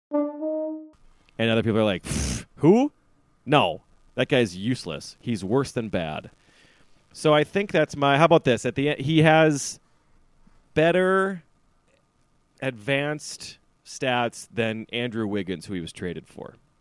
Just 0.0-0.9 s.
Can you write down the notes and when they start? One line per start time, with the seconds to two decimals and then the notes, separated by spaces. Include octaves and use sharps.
0.13 D4
0.41 D#4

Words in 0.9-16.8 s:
and other people are like, "Who? No, that guy's useless. He's worse than bad." So I think that's my. How about this? At the end, he has better advanced stats than Andrew Wiggins, who he was traded for.